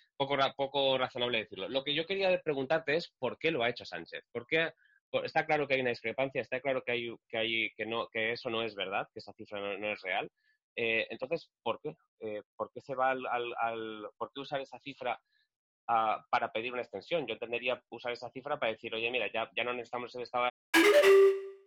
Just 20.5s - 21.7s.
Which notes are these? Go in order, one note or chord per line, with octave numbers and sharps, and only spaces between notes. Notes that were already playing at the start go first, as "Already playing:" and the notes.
E4
G#4
D5
G4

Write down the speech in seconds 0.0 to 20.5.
poco, razonable decirlo. Lo que yo quería preguntarte es por qué lo ha hecho Sánchez. ¿Por qué? Está claro que hay una discrepancia, está claro que, hay, que eso no es verdad, que esa cifra no, es real. Eh, entonces, ¿por qué? ¿Por qué se va al, al, ¿Por qué usar esa cifra para pedir una extensión. Yo entendería usar esa cifra para decir, oye, mira, ya, no necesitamos el estado de